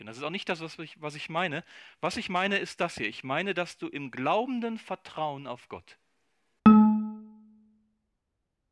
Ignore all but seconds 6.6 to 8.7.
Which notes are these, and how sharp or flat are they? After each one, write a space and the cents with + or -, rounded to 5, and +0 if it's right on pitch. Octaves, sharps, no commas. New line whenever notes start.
A3 -40